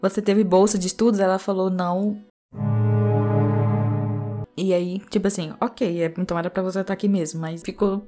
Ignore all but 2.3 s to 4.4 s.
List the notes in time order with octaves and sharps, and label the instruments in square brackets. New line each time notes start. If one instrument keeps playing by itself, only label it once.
[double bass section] A2 D3 G#3